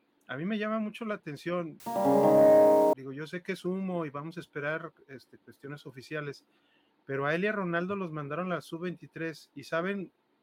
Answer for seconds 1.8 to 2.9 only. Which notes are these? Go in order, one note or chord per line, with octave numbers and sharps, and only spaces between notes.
A#3
G3
C#3
G#3
D#3